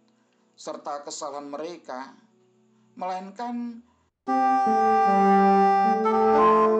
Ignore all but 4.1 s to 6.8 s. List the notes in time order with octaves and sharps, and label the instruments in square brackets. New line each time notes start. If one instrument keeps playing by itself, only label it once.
[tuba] C4 [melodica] G4
[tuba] A3
G3
A3
[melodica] A4
G4
D4
F4